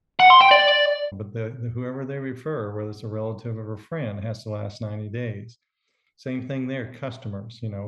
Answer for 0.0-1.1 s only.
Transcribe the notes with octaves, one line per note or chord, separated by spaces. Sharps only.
F#5
C6
G5
D5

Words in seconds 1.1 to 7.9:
But the, the, whoever they refer whether it's a relative or a friend has to last 90 days. Same thing there customers you know.